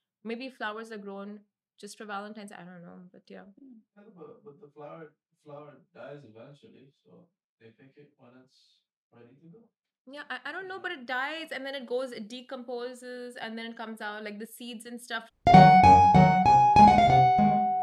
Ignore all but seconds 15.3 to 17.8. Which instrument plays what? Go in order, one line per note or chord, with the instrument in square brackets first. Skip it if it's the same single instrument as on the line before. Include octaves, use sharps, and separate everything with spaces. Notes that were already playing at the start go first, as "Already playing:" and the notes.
[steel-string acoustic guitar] F5
D#3 F#3 F#5
F#2 G#5
D#3 F#3 F#5
C3 G#5
D#3 G#3 G#5
F#5
F5
C3 F#5
D#3 G#3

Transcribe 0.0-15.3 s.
Maybe flowers are grown just for Valentine's. I don't know, but yeah. Hmm. Yeah, but, but the flower flower dies eventually, so they pick it when it's ready to go. Yeah, I, I don't know, but it dies and then it goes, it decomposes and then it comes out like the seeds and stuff.